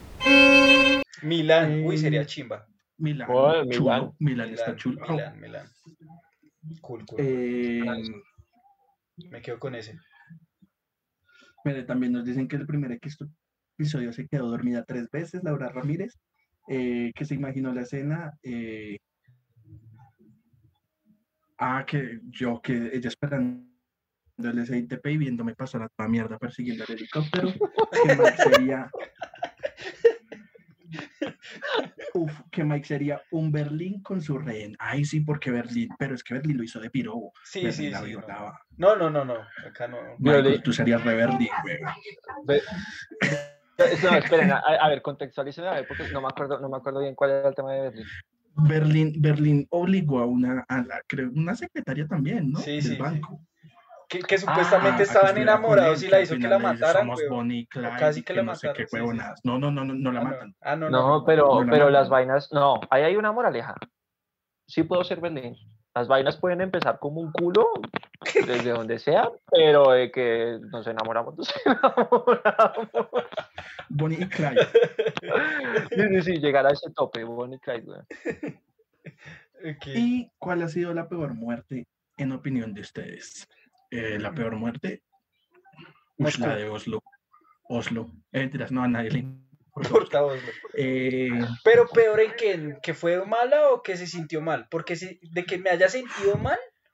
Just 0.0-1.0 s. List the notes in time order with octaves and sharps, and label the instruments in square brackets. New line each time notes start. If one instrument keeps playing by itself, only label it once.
[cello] C#4 C5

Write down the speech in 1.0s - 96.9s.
Milán, uy, Eh, sería chimba. Milán, Oh, chulo. Milán. Milán, está chulo. Oh, Milán, Milán. Cool, cool. eh, Me quedo con ese. mire, también nos dicen que el primer episodio se quedó dormida tres veces, Laura Ramírez, eh, que se imaginó la escena. eh, ah, que yo, que ella esperando el SITP y viéndome pasar a toda mierda persiguiendo el helicóptero, que sería... Uf, que Mike sería un Berlín con su rehén. Ay, sí, porque Berlín, pero es que Berlín lo hizo de pirobo. Sí, Berlín sí, la sí. violaba. No, no, no, no. Acá no. Michael, Berlín. tú serías re Berlín, güey. No, esperen, a, a ver, contextualicen a ver, porque no me acuerdo, no me acuerdo bien cuál era el tema de Berlín. Berlín, Berlín obligó a una, a la, creo, una secretaria también, ¿no? Sí, Del sí, sí. Que, que supuestamente Ah, que estaban enamorados y que la hizo que la mataran, Somos. Bonnie y Clyde, casi y que la no sé mataron, qué sí, sí. No, no, no, no, no la Ah, matan. no. Ah, no, No, no. pero, no la pero las vainas, no, ahí hay una moraleja. Sí puedo ser Berlín. Las vainas pueden empezar como un culo, desde donde sea, pero de que nos enamoramos, nos enamoramos. Bonnie y Clyde. Sí, sí, sí, llegar a ese tope, Bonnie y Clyde. ¿Y cuál ha sido la peor muerte en opinión de ustedes? Eh, la peor muerte, la de Oslo. Oslo. Eh, no, a nadie le importa. ¿no? Eh, Pero peor en que, que fue mala o que se sintió mal. Porque si, de que me haya sentido mal